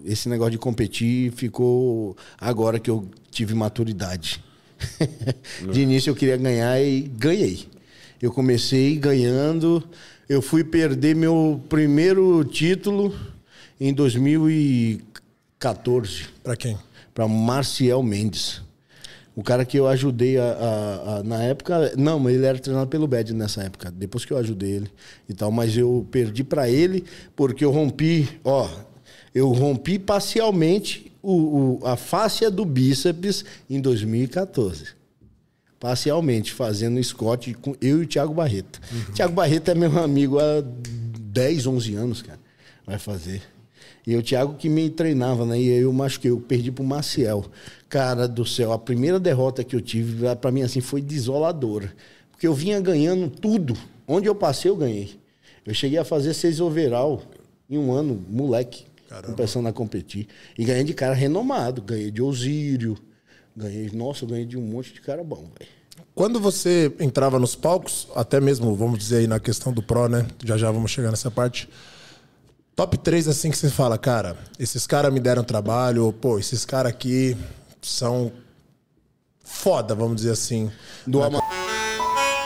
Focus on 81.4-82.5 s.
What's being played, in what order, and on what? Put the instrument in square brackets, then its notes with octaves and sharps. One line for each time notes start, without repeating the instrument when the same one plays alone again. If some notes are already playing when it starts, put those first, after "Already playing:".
Already playing: [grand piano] A5
[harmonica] F#3
A3
[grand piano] B5
[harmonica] C#4